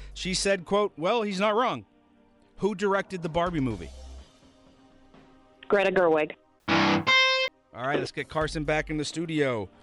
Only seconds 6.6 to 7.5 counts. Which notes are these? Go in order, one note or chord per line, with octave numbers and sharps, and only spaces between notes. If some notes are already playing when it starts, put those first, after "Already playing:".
G2 E3
C5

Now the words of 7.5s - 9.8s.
All right, let's get Carson back in the studio.